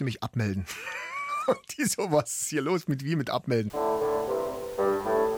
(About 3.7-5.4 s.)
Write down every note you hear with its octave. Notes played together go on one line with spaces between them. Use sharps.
A2 D3
A2 D3
G2 C3
G2
A2